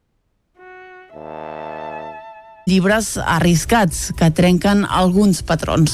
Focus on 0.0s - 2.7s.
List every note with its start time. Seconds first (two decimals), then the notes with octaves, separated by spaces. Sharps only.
0.58 F#4
1.14 D#2 E5 A5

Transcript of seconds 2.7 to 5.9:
llibres arriscats que trenquen alguns patrons.